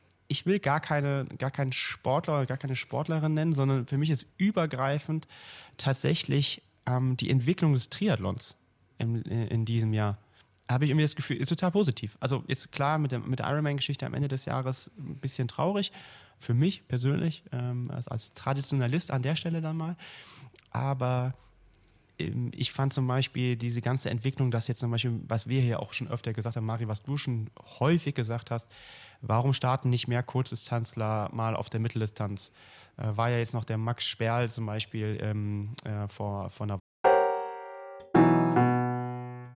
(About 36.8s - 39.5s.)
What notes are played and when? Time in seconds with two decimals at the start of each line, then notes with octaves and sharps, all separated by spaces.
37.04 G4 A#4 C5 C#5 F#5
38.14 B2 E3 F#3 D#4
38.56 B2